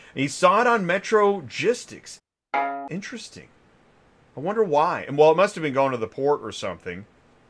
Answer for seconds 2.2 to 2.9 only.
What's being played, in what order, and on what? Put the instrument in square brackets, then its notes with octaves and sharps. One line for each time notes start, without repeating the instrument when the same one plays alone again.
[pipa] C#3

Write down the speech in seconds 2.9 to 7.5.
Interesting. I wonder why. And well, it must have been going to the port or something,